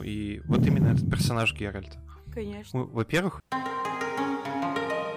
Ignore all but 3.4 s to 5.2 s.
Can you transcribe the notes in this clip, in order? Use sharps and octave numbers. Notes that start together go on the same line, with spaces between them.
C4
A#4
G#4
A#4
C#4
C#3
F3
A#4
D#5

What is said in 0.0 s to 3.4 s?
и вот именно этот персонаж Геральта. Конечно. Во-первых,